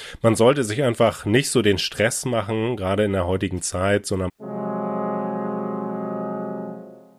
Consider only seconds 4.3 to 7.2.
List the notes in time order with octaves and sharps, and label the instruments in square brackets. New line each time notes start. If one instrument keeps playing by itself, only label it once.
[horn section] C3 F3 F#3 G#3